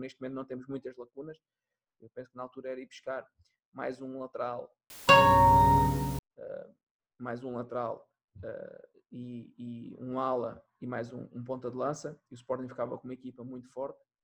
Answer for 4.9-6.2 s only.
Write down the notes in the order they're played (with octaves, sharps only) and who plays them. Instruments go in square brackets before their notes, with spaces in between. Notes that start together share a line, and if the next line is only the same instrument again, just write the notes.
[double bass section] B1 G2 C#3 [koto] C#5 [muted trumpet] A#5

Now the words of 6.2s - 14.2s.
uh, mais um lateral e, e, um ala e mais um, um, ponta de lança, e o Sporting ficava com uma equipa muito forte.